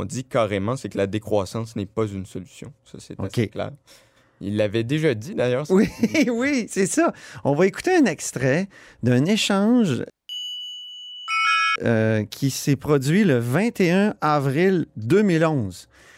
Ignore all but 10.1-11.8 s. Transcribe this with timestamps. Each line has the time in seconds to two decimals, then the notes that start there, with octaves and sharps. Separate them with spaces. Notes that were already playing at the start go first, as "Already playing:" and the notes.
10.29 F#7
11.28 E6 C#7 D#7
11.45 F6 G#6 D#7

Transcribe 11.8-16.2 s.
euh, qui s'est produit le 21 avril 2011.